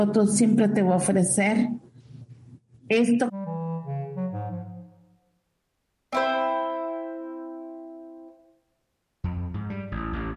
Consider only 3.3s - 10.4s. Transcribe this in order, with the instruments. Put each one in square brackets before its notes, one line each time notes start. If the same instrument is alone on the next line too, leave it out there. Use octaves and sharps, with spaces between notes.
[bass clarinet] G3
E3
C#3
F#3
G#2
F3
[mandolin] C4 E4 C5
[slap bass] F2
G#2
G3
A1
A1